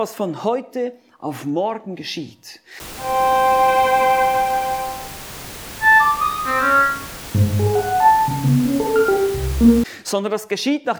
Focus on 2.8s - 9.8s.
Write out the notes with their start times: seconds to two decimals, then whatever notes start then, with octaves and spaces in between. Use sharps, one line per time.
3.03 C5 G5
5.82 A5
6.00 D6
6.21 D#6
6.46 C4
6.61 C#4
7.35 G#2
7.59 G#4
7.75 F#5
8.00 A5
8.28 C#3
8.44 B3
8.65 C#4
8.80 A4
8.96 F6
9.08 G4
9.34 C2
9.61 A#3